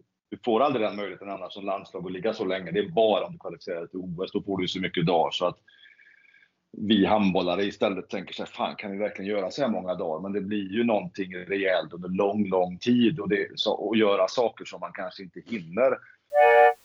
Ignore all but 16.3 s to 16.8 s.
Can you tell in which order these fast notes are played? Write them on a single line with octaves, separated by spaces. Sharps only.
D5 F#5 G#5 A#4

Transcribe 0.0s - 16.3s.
du får aldrig den möjligheten annars som landslag att ligga så länge. Det är bara om du kvalificerar dig till OS. Då får du så mycket dagar så att vi handbollare istället tänker sig, fan kan vi verkligen göra så här många dagar? Men det blir ju någonting rejält under lång, lång tid och, det, så, och göra saker som man kanske inte hinner